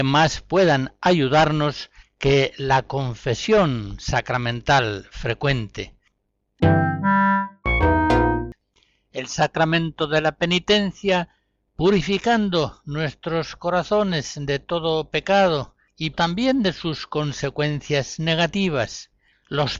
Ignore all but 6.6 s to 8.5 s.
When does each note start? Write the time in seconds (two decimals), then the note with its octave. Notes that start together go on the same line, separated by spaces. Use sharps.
6.62 G2 D3 E3 C4
7.01 G3
7.66 A#1 C#6
7.81 E2 G2 E3 D#4
8.10 A#1 B3 F4